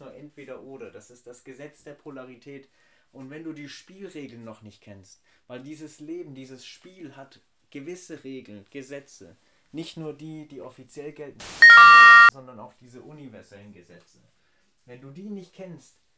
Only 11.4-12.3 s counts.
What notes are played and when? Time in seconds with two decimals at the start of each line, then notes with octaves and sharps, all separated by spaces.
11.62 A#6
11.70 F6
11.77 D6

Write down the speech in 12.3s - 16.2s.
sondern auch diese universellen Gesetze. Wenn du die nicht kennst,